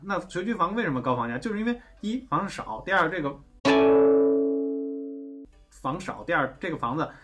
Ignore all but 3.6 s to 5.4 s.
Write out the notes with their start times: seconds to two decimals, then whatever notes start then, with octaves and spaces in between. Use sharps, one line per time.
3.65 C#4 E4 A4 D5 G#5 A5